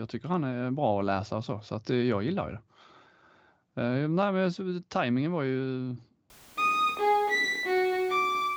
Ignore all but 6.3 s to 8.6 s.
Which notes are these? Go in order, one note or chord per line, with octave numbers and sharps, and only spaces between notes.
D#6
G#4
B6
F#4
D6